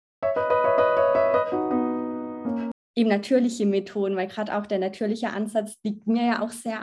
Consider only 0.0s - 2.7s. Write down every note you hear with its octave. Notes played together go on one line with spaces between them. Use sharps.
C#5 E5
B4 D#5
B4 D#5
C#5 E5
B4 D#5
C#5 E5
C#5 E5
B4 D#5
D#4 F#4
B3 D#4
A#3 C#4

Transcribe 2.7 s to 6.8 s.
eben natürliche Methoden, weil gerade auch der natürliche Ansatz liegt mir ja auch sehr